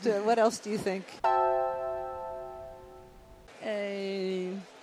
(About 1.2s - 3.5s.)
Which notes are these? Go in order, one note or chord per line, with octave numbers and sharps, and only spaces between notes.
F#4 C5 E5 G5 A5 E6